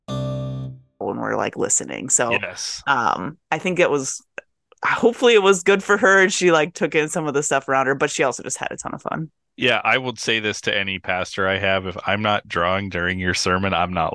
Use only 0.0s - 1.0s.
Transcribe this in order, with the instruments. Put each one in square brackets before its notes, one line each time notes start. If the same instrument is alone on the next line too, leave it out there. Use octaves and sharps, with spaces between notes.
[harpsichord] C2 D4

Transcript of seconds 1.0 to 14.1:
when we're like listening. So, Yes. um i think it was hopefully it was good for her and she like took in some of the stuff around her but she also just had a ton of fun Yeah, I would say this to any pastor I have: if I'm not drawing during your sermon, I'm not